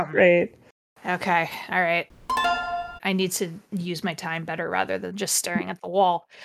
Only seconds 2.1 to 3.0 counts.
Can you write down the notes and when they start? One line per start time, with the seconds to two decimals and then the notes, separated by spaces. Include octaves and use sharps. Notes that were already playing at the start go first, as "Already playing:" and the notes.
2.30 C6
2.37 A5
2.44 F5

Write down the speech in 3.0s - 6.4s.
I need to use my time better rather than just staring at the wall.